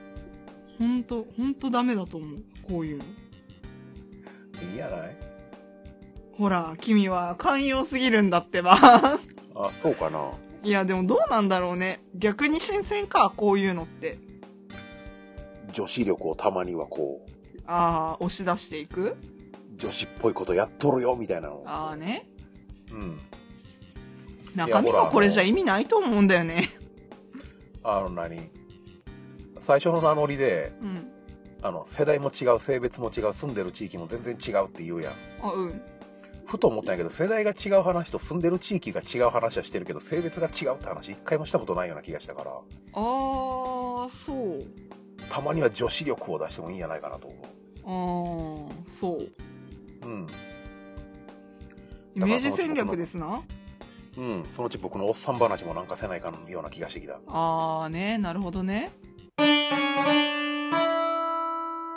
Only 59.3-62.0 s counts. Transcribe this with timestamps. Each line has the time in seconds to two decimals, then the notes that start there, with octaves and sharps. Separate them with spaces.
59.38 D4
59.71 C#4
59.97 C#4
60.05 D4
60.72 E4